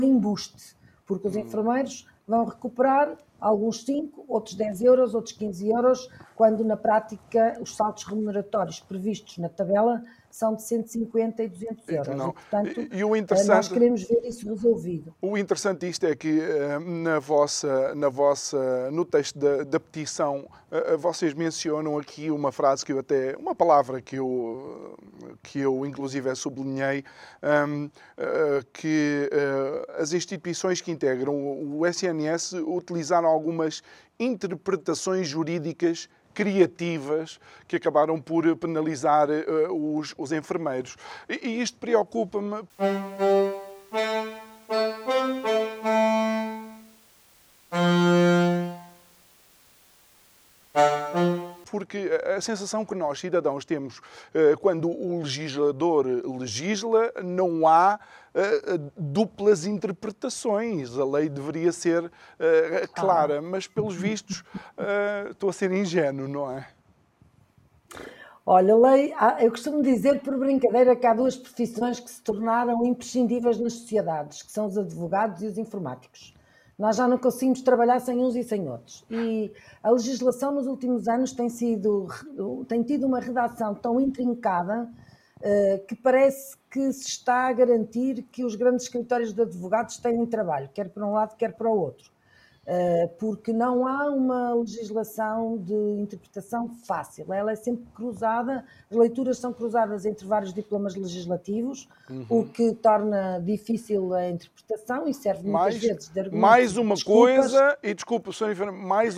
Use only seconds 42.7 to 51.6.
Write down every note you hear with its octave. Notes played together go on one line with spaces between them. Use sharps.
G3
G3
A3
A3
C4
A3
A3
F3
D3
F3